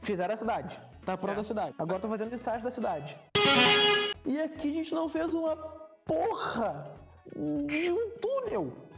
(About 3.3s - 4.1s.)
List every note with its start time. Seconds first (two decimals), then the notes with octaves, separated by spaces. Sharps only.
3.36 G#4
3.46 C#4
3.56 B3
3.66 G#4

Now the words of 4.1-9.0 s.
E aqui a gente não fez uma porra de um túnel.